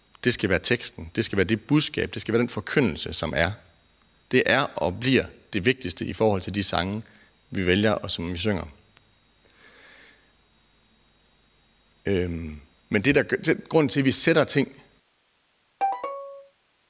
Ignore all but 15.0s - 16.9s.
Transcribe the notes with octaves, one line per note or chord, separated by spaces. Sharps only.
G5
B5
C#5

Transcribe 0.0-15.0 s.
det skal være teksten, det skal være det budskab, det skal være den forkyndelse, som er. Det er og bliver det vigtigste i forhold til de sange, vi vælger og som vi synger. Øhm, men det der, det, grunden til, at vi sætter ting